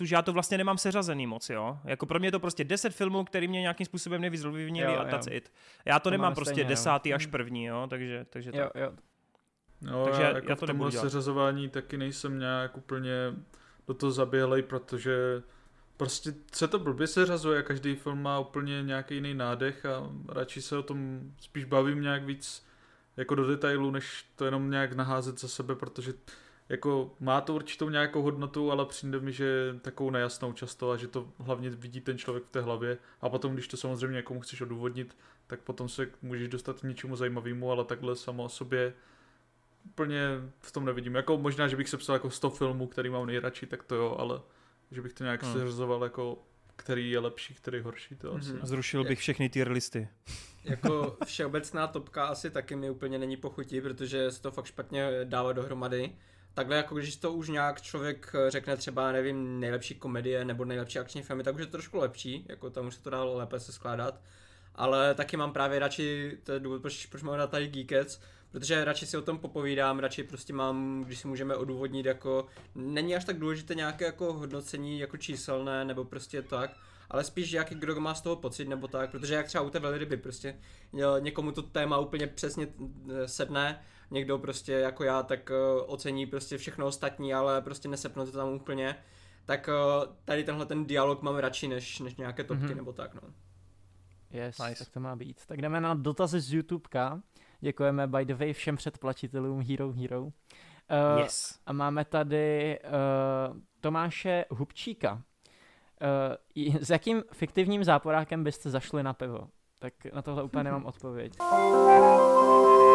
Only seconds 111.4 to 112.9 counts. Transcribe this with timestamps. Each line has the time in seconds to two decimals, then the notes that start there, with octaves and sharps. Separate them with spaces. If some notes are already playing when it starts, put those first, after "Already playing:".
Already playing: F4
111.51 G3 F5
111.73 C4
111.85 G5
111.96 G3 G#5
112.18 G3 C6
112.35 C6
112.41 C3
112.64 C4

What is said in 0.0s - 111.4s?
že já to vlastně nemám seřazený moc, jo. Jako pro mě je to prostě 10 filmů, který mě nějakým způsobem nevyzvlivnili a that's it. Já to, to nemám prostě stejně, desátý jo. až první, jo, takže, takže jo, tak. Jo, No, Takže já, jako já to v tomhle seřazování taky nejsem nějak úplně do toho zaběhlej, protože prostě se to blbě seřazuje a každý film má úplně nějaký jiný nádech a radši se o tom spíš bavím nějak víc jako do detailu, než to jenom nějak naházet za sebe, protože jako má to určitou nějakou hodnotu, ale přijde mi, že takovou nejasnou často a že to hlavně vidí ten člověk v té hlavě. A potom, když to samozřejmě někomu chceš odůvodnit, tak potom se můžeš dostat k něčemu zajímavému, ale takhle samo o sobě úplně v tom nevidím. Jako možná, že bych se psal jako 100 filmů, který mám nejradši, tak to jo, ale že bych to nějak hmm. seřazoval jako který je lepší, který je horší, to mm-hmm. asi. Mhm. Zrušil bych všechny tier listy. Jako všeobecná topka asi taky mi úplně není pochutí, protože se to fakt špatně dává dohromady. Takhle jako když to už nějak člověk řekne třeba, nevím, nejlepší komedie nebo nejlepší akční filmy, tak už je to trošku lepší, jako tam už se to dalo lépe se skládat ale taky mám právě radši, to je důvod, proč, proč mám na tady Geekets, protože radši si o tom popovídám, radši prostě mám, když si můžeme odůvodnit jako, není až tak důležité nějaké jako hodnocení jako číselné nebo prostě tak, ale spíš jaký kdo má z toho pocit nebo tak, protože jak třeba u té velryby, prostě někomu to téma úplně přesně eh, sedne, někdo prostě jako já tak eh, ocení prostě všechno ostatní, ale prostě nesepnu to tam úplně, tak tady tenhle ten dialog mám radši než, než nějaké topky mm-hmm. nebo tak no. Yes, nice. tak to má být. Tak jdeme na dotazy z YouTubeka. Děkujeme by the way všem předplatitelům Hero Hero. Uh, yes. A máme tady uh, Tomáše Hubčíka. Uh, s jakým fiktivním záporákem byste zašli na pivo? Tak na tohle úplně nemám odpověď.